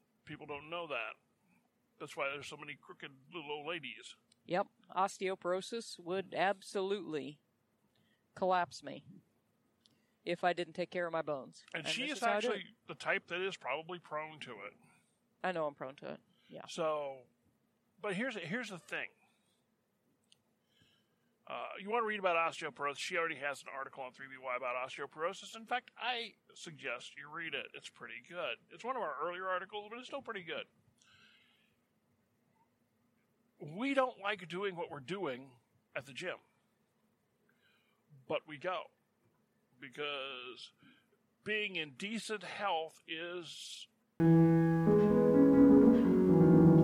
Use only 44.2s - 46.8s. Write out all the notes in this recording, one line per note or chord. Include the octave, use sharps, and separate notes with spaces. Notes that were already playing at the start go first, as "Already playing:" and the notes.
Already playing: E3
G#3
B3
C#4
C#4
B3
G#3
A#3
F#3
E3
D#3
E3
F#3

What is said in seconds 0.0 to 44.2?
People don't know that. That's why there's so many crooked little old ladies. Yep, osteoporosis would absolutely collapse me if I didn't take care of my bones. And, this she is how I do it. actually the type that is probably prone to it. I know I'm prone to it. Yeah. So, but here's here's the thing. Uh, you want to read about osteoporosis? She already has an article on 3BY about osteoporosis. In fact, I suggest you read it. It's pretty good. It's one of our earlier articles, but it's still pretty good. We don't like doing what we're doing at the gym, but we go because being in decent health is